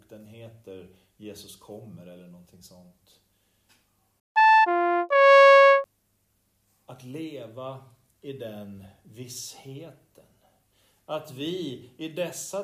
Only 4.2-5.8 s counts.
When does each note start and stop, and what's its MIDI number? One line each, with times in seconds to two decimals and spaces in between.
4.37 4.66 81
4.67 5.01 65
5.12 5.79 73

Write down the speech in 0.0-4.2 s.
den heter Jesus kommer eller någonting sånt.